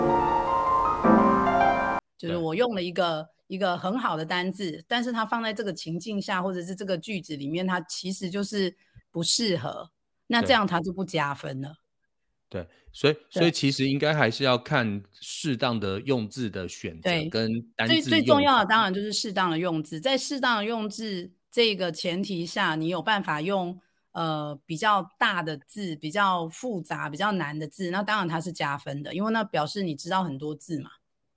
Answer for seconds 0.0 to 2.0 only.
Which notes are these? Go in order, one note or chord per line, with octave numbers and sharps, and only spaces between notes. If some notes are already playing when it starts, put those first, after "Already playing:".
Already playing: D#2 D3 F3 A#3 D6
A#5
A5
A#5
C6
C6
D#6
A1 A2 G3 C4 D6
C6
F5
G5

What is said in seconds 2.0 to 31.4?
就是我用了一个一个很好的单字，但是它放在这个情境下或者是这个句子里面，它其实就是不适合。那这样它就不加分了。对，所以所以其实应该还是要看适当的用字的选择跟单字最最重要的当然就是适当的用字，在适当的用字这个前提下，你有办法用呃比较大的字、比较复杂、比较难的字，那当然它是加分的，因为那表示你知道很多字嘛。